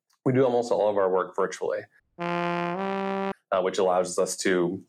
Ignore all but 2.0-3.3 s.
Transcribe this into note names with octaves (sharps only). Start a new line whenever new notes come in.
F3
G3